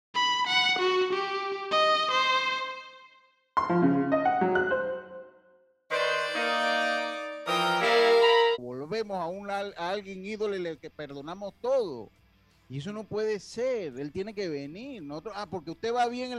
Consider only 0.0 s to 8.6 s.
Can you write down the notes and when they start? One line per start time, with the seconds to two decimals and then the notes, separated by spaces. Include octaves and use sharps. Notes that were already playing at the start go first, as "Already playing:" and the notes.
0.15 B5
0.48 F#5
0.80 F#4
1.14 G4
1.71 D#5
2.12 C5
3.57 C6
3.69 F3
3.82 C#3
4.12 D#5
4.25 F#5
4.41 F#3
4.55 F#6
4.71 C5
5.91 D#3 B4 C5 D5
6.35 A#3 D#4
7.46 E3 F3 A#4 G5 D#6
7.81 G3 A#3 E4 A#4 F5
8.22 A#5 B5